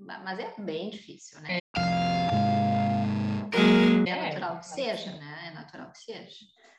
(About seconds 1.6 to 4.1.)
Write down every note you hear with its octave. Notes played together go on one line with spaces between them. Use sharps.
C2 F2 F5
G#2 C3 G#3
F#3 G#3 A#3 A#4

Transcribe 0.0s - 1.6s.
Mas é bem difícil, né?